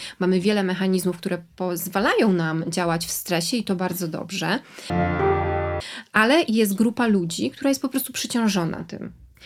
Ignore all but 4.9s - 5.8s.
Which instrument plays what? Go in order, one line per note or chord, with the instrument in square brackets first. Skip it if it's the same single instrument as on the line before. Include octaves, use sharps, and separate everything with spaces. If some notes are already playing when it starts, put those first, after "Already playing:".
Already playing: [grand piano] F2 D3 F3 [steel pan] F4
[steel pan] G4